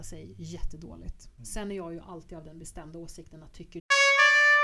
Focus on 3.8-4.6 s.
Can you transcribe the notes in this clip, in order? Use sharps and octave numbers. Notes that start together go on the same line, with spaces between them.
C#5
D5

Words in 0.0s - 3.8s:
sig jättedåligt. Mm. Sen är jag ju alltid av den bestämda åsikten att tycker